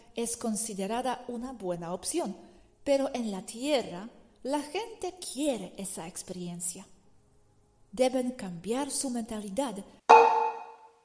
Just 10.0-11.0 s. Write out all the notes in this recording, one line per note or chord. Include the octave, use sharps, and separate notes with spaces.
A#4 G#5 A5